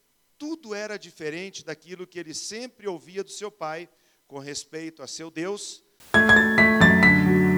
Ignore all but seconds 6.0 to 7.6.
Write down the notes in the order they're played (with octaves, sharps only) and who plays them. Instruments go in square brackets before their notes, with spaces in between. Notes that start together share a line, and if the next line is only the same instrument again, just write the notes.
[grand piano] A3 G#6
G#6
A3 A6
A3 B6
F#2 A6
D3 B6
F#3